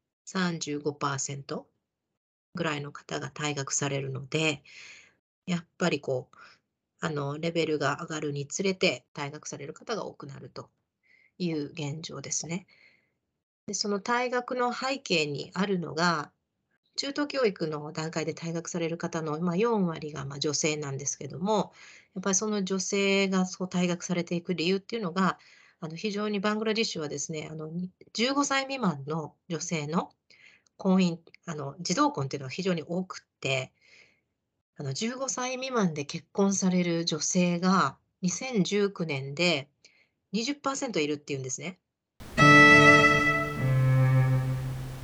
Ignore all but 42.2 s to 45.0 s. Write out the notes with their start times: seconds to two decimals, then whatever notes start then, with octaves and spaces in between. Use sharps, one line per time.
42.38 D3 E5
43.58 C3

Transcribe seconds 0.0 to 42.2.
35%ぐらいの方が退学されるので、やっぱりこう、あの、レベルが上がるにつれて退学される方が多くなると。いう現状ですね。でその退学の背景にあるのが、中等教育の段階で退学される方の、まあ、4割がま女性なんですけども、やっぱりその女性がそう退学されていく理由っていうのが、あの非常にバングラディッシュはですね、あの 15歳未満の女性の 婚姻、あの児童婚っていうのは非常に多くって、あの15歳未満で結婚される女性が2019年で 20%いるっていうんですね。